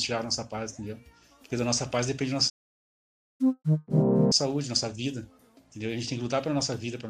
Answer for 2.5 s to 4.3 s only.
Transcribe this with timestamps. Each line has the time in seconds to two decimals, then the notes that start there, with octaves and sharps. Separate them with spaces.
3.41 C4
3.65 D#3
3.91 C2 C3 D#3 G3 A#3
4.15 D#3